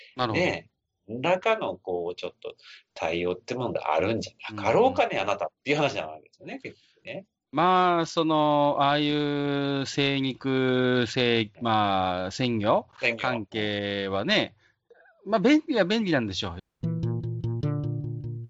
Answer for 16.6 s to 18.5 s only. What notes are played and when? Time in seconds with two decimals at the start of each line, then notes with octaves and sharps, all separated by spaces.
16.83 A#2 E3
17.03 A#2
17.23 A#2
17.44 A#2
17.63 A#2 D3
17.83 A#2
18.04 A#2
18.24 A#2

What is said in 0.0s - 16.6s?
なるほど。ね、何らかの、こう、ちょっと対応ってものがあるんじゃなかろうかね、あなたっていう話なわけですよね、結局ね。まあ、その、ああいう精肉、精、まあ、鮮魚関係はね、まあ、便利は便利なんでしょう。